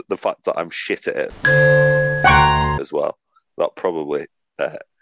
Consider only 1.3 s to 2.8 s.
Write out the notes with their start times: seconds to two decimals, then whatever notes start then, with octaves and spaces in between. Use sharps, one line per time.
1.45 D3 C5 G#6
2.24 D2 F#5 G5 A#5 C6 C#6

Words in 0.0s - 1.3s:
the fact that I'm shit at it